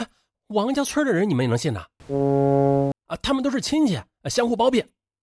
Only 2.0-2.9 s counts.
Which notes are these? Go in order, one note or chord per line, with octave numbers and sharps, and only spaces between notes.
C#3